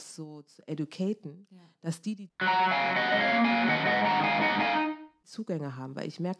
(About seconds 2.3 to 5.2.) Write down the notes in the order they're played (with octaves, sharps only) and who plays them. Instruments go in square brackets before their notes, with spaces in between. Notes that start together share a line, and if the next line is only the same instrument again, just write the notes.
[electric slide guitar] F#3
F#5 A#5
F#3
F5 G#5
F#3
F#3 D#5 F#5
G#2 D#5
C#5 F5
A#3
F5 G#5
F#3
D#3 D#5 F#5
G#2 D#5 F#5
D#3 F#5 A#5
G#2 F5 G#5
D#4 D#5 F#5
D#4 F5 G#5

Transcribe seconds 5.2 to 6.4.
Zugänge haben. Weil ich merke,